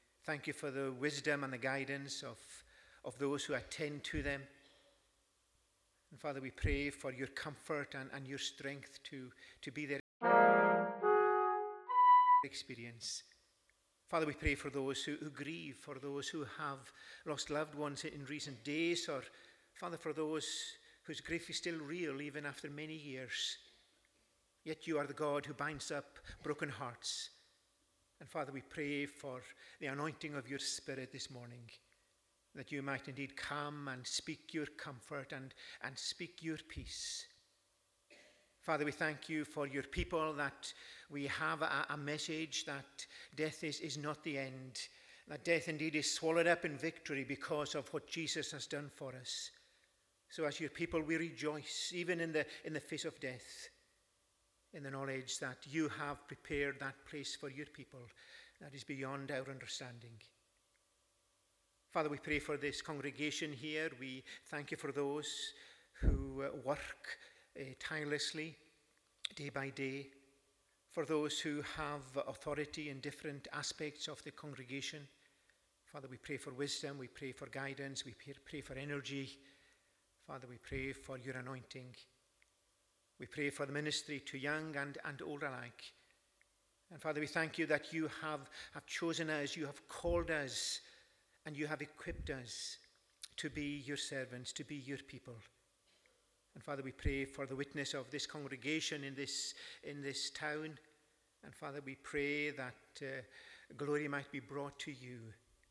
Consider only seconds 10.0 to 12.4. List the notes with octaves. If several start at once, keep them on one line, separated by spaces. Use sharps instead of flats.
F3 G3 G#3 A#3
F#4 G#4
B5